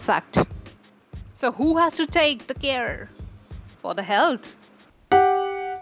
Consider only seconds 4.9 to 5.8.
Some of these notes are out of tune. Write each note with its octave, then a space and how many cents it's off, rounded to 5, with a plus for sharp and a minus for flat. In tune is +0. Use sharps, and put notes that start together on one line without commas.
G4 +0 F#5 +0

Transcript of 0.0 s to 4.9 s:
fact. So, who has to take the care for the health?